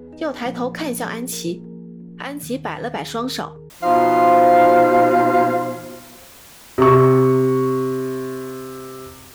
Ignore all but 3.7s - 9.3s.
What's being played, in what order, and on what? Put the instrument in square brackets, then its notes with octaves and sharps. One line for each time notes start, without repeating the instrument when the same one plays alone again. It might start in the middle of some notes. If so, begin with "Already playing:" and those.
[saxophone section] B2 F3 D#4 C5 F5
[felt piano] C3 C#6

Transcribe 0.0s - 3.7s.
又抬头看向安琪。安琪摆了摆双手，